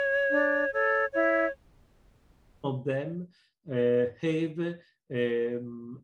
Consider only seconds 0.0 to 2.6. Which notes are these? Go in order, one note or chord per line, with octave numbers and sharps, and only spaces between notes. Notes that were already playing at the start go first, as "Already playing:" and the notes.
Already playing: C#5
D4
A4 C#5
E4 C#5